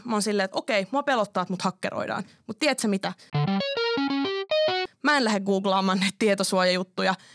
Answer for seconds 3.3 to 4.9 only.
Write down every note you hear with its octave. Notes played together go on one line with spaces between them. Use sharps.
D3
G3
C#5
A#4
C#4
C#4
G4
D#5
F#4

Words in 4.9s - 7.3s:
Mä en lähde googlaamaan näitä tietosuojajuttuja.